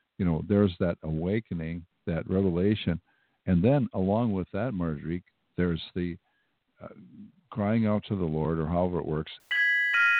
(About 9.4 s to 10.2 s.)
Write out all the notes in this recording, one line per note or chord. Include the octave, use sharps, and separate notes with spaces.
G#6 B6 F#7
F6 A#6 D#7 F#7